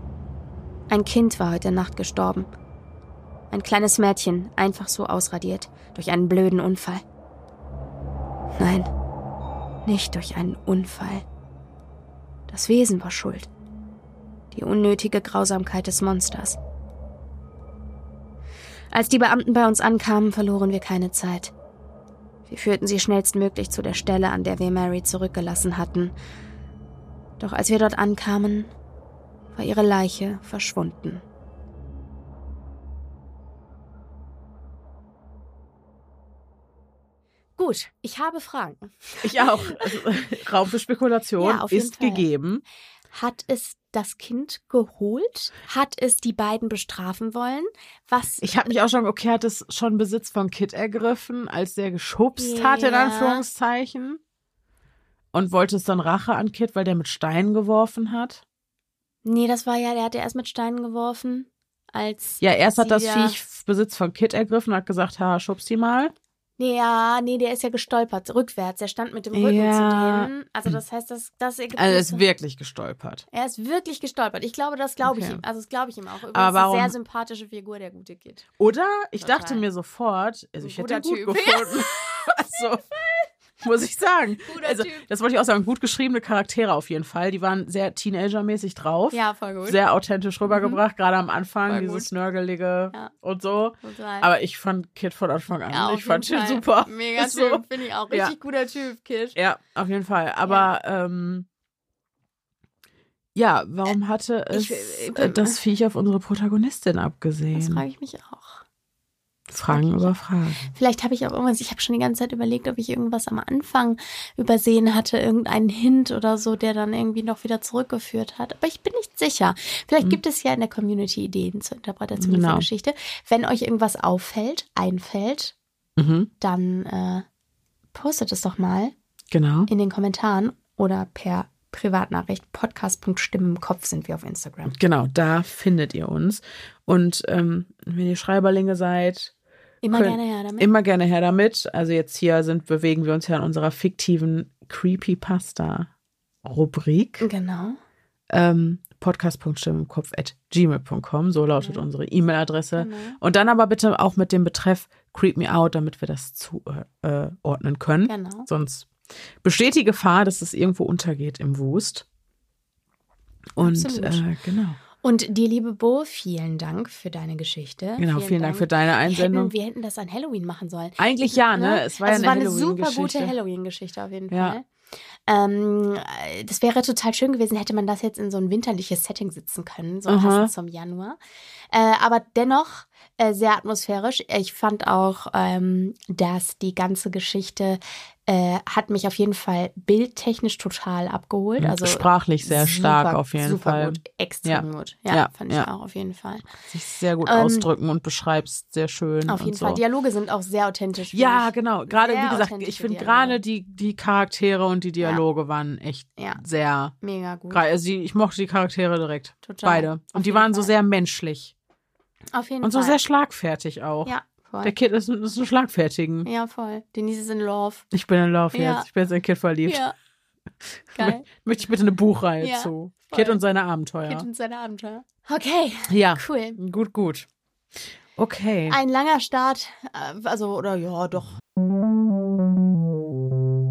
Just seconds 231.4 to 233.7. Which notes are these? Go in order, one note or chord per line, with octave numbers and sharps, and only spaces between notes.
F#3
G3
A3
G3
F#3
F#3
E3
D#3
C3
C3